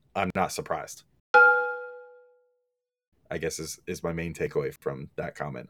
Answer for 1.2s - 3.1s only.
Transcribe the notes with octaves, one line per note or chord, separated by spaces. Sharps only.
B4 G#5 F6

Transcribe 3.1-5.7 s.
I guess is is my main takeaway from that comment.